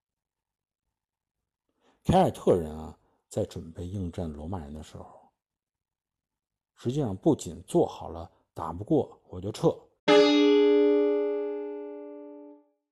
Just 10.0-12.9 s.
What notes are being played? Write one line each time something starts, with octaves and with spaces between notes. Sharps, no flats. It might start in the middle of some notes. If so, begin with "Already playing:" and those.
D4 G#4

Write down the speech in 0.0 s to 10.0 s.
凯尔特人啊，在准备应战罗马人的时候，实际上不仅做好了打不过我就撤，